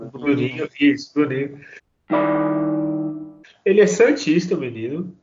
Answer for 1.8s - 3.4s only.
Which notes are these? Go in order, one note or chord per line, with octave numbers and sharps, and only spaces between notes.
G2 D#3 E4 D5 B5